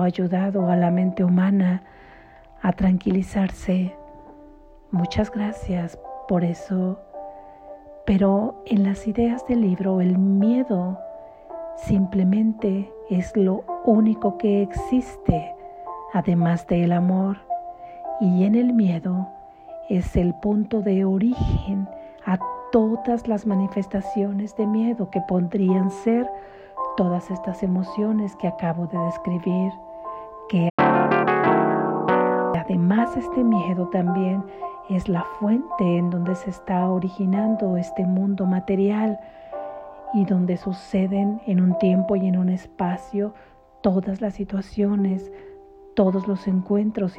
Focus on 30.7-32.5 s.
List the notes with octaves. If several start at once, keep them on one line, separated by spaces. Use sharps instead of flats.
D3 F#3 A3 C4 E4
F4
F4 G4
F#4 G#4
D#3 F#3 A3 C#4 E4
F#3 B3 D4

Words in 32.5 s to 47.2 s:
además este miedo también es la fuente en donde se está originando este mundo material y donde suceden en un tiempo y en un espacio todas las situaciones, todos los encuentros